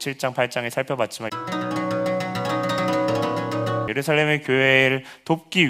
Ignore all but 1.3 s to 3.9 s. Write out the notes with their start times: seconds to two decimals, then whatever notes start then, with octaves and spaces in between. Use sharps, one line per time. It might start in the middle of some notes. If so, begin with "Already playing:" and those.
1.32 B2 E4
1.47 F#3 D#4
1.61 B2
1.71 C#4
1.76 F#3
1.91 B2
2.06 F#3
2.20 F#3
2.35 B2
2.45 F#3 C#4 D#4
2.63 F#3
2.69 D#4
2.78 F#3
2.88 F#3 B3
3.08 A#2 A#3
3.15 C#4
3.22 A#2 B3
3.36 F#3 C#4
3.51 A#2 D#4
3.66 A#2 F#4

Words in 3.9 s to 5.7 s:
예루살렘의 교회를 돕기